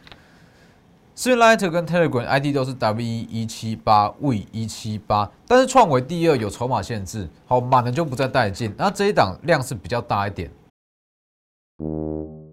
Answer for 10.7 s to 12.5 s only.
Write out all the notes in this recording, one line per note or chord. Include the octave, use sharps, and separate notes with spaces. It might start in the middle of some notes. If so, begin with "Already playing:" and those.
D#2